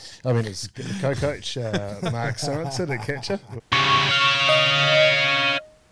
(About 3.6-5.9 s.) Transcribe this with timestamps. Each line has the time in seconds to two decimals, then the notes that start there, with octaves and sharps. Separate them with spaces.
3.73 C#3 G3 C#6
4.09 C#5 F5
4.49 D#5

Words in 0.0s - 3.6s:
I mean, his co-coach uh, Mark Sorensen, a catcher,